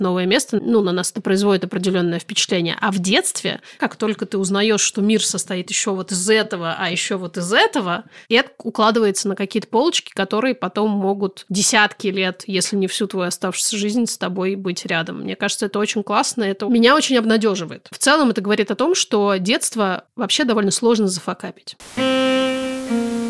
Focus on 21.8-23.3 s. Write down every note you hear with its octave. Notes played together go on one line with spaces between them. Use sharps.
C4
A#3